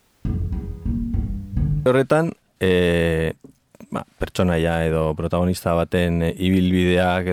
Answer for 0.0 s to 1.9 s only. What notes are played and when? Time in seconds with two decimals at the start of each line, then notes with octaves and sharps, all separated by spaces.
0.25 F2
0.52 E2
0.85 D#1
1.14 G2
1.57 D3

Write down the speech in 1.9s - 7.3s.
horretan, e, ba, pertsonaia edo protagonista baten ibilbideak